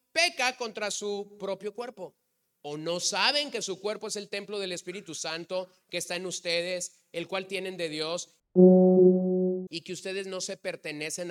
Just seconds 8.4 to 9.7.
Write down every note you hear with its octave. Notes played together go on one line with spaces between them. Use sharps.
F#3
F#3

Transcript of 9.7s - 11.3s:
y que ustedes no se pertenecen